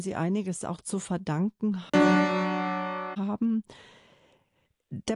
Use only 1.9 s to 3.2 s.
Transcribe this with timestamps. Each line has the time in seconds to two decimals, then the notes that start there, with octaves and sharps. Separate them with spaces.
1.94 F#3 D4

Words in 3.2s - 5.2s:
haben. Der